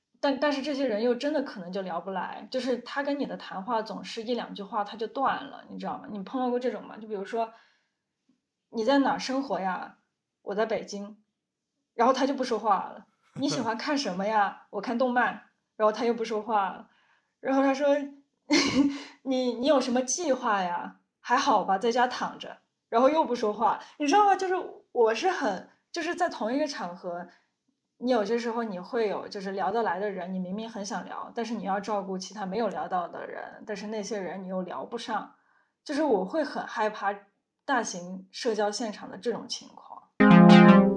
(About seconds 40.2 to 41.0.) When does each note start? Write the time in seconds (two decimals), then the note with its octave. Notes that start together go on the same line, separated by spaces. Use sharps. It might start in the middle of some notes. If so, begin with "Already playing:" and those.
Already playing: G#3 C4
40.30 F3
40.49 G#3 C4
40.68 G3